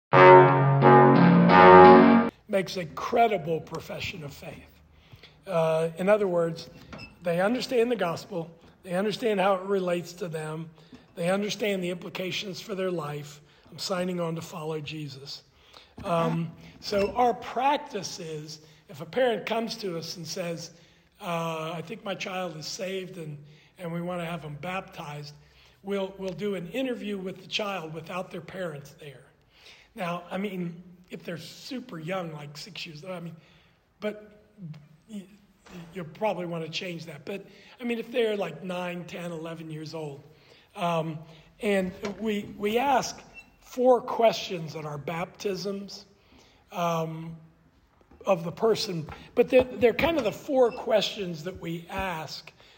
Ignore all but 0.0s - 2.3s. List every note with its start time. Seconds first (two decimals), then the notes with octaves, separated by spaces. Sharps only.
0.13 F#2 C#3
0.48 C#3
0.82 F#2 A#3
1.16 F3
1.49 F#2 F#3
1.84 A#3